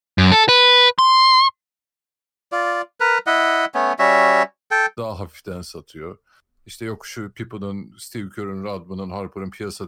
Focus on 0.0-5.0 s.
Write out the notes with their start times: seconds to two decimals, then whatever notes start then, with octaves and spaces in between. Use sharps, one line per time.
0.18 F#2
0.32 A4
0.49 B4
0.99 C6
2.52 F4 D5
3.00 A#4 B4
3.27 E4 D#5 F#5
3.74 A3 B3 C#4
3.99 G3 C#4 F#4 E5
4.71 A4 G5